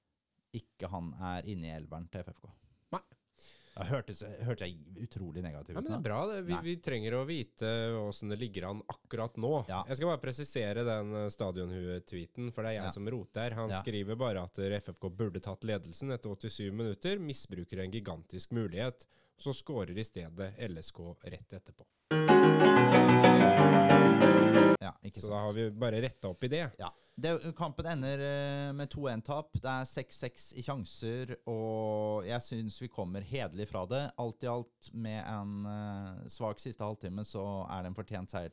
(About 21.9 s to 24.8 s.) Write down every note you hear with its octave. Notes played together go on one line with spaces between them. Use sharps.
D#3
G#3 C#4 F#4
D#3
G#3 C#4 F#4
B2
F#3 B3 D#4
B2
F#3 B3 D#4
G2
D3 G3 A#3 C#4
G2
D3 G3 A#3 C#4
A2
E3 G3 C4 D#4
A2
E3 G3 C4 D#4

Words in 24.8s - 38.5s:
Ja, Så da har vi bare retta opp i det. Ja. Det, kampen ender eh, med 2-1-tap. Det er 6-6 i sjanser, og jeg syns vi kommer hederlig fra det. Alt i alt, med en eh, svak siste halvtime, så er det en fortjent seier